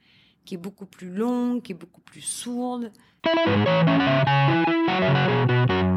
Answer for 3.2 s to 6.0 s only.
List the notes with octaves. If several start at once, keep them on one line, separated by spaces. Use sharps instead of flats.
E4 E5
E5
G#2 B4
G#4
E3 C#5
C#4 E5
F#5
C#3 E5
C#3 G#5
E4
E4
F#3 F#5
E5
C#3
F#5
B2 G#4
B2 F#4
F#2 F#4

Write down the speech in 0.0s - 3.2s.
qui est beaucoup plus longue, qui est beaucoup plus sourde,